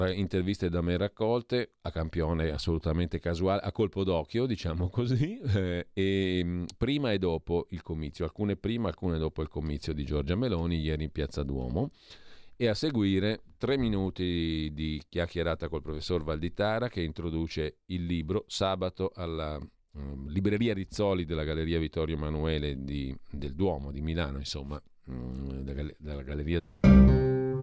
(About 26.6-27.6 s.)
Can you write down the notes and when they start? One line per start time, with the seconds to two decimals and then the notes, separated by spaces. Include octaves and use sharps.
26.84 C2 G3
27.07 C3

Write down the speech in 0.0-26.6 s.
interviste da me raccolte, a campione assolutamente casuale, a colpo d'occhio, diciamo così, eh, e mm, prima e dopo il comizio, alcune prima, alcune dopo il comizio di Giorgia Meloni ieri in piazza Duomo. E a seguire tre minuti di chiacchierata col professor Valditara che introduce il libro sabato alla um, libreria Rizzoli della Galleria Vittorio Emanuele del Duomo di Milano, insomma, Mm, dalla Galleria